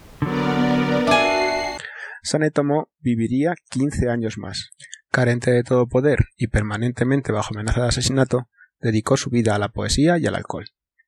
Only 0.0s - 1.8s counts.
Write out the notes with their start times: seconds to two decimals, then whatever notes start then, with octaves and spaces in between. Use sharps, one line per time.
0.22 D3 F#3 B3 A#4 D5
1.07 D4 F#4 E5 G#5 C7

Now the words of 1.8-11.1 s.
Sanetomo viviría 15 años más. Carente de todo poder y permanentemente bajo amenaza de asesinato, dedicó su vida a la poesía y al alcohol.